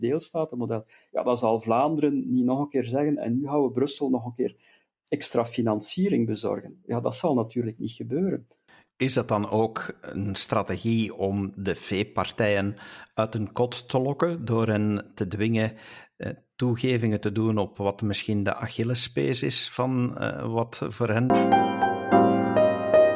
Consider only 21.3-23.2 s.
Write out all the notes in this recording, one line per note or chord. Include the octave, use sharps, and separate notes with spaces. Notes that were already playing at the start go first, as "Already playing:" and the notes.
Already playing: A2 G3 C4 F5
G5
G5
A2 G3 C4 F5
D#5
D#5